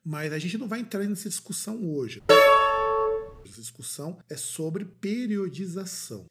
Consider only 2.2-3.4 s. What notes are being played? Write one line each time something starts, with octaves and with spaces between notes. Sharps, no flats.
A4 C#5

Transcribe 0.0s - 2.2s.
Mas a gente não vai entrar nessa discussão hoje.